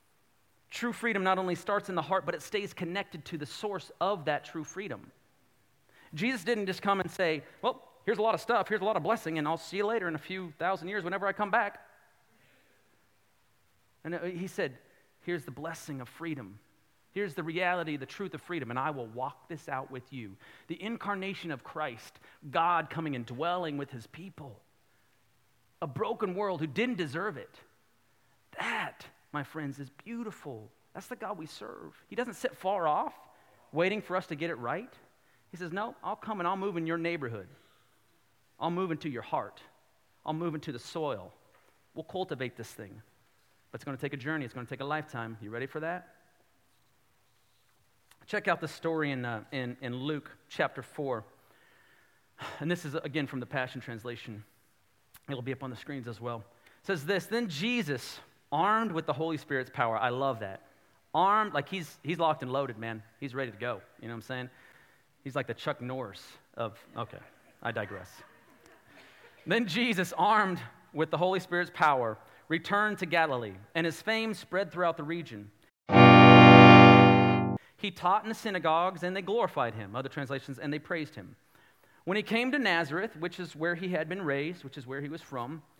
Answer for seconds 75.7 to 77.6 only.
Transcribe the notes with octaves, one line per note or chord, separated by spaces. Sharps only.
G2 B2 F4